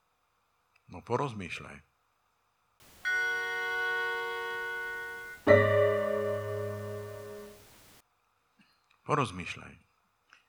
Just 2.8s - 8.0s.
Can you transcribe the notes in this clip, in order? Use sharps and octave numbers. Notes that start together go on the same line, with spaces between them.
F#4 A#4 F#6 A#6 C7
G#2 C#5 D5 A#6 B6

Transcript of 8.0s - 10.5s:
Porozmýšľaj.